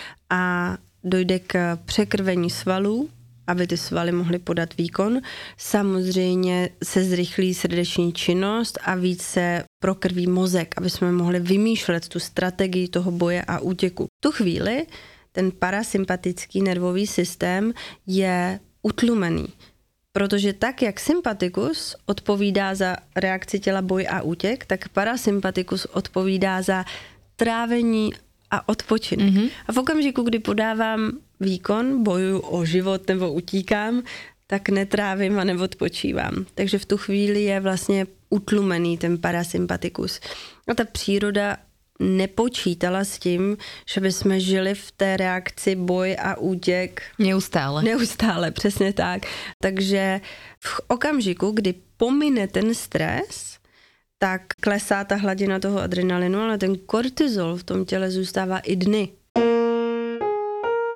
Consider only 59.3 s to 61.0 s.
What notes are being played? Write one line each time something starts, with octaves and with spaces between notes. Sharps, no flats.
A#3
G#4
A#4